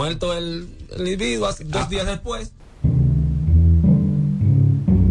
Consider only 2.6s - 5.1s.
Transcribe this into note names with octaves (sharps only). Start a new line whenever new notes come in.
C#2 C3 D#3
E2
D3 D#3 G3
G#2 C#3
F#1 B1 F#2 F#3